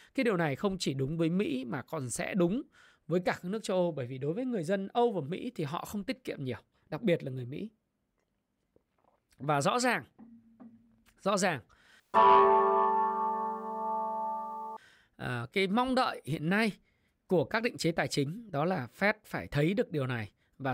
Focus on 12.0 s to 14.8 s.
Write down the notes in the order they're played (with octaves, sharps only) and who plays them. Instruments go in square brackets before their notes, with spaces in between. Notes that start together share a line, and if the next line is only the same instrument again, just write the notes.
[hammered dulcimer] G3 A3 A5 C#6